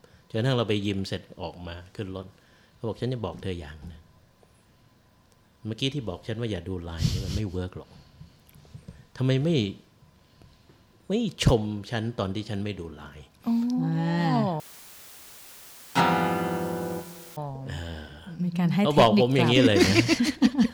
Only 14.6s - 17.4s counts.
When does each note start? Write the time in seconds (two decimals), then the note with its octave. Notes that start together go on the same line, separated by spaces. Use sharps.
15.95 F2 G#2 E3 F3 G3 B3